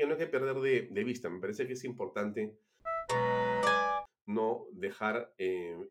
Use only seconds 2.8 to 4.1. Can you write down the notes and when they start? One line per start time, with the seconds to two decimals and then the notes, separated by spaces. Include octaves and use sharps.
2.86 E5
3.10 B2 F#3 G#3 B4 A#5
3.63 D5 G#5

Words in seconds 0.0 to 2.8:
que no hay que perder de, vista. Me parece que es importante